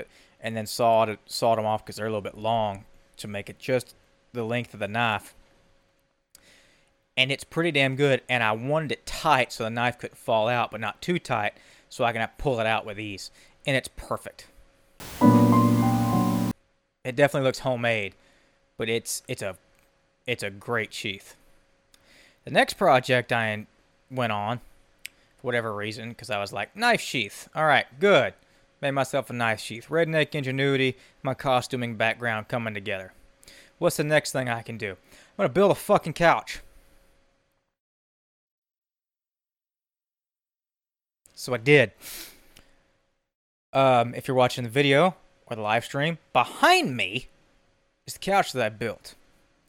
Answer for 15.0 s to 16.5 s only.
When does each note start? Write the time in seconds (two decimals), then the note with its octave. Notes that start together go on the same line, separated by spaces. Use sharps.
15.21 A#2 F#3 B3 D4 B5
15.52 C6
15.82 G5
16.12 A#2 F#3 B3 D4 F#5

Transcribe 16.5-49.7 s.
It definitely looks homemade, but it's it's a it's a great sheath. The next project I went on whatever reason, because I was like, knife sheath. All right, good. Made myself a knife sheath. Redneck ingenuity, my costuming background coming together. What's the next thing I can do? I'm going to build a fucking couch. So I did. Um, if you're watching the video or the live stream, behind me is the couch that I built.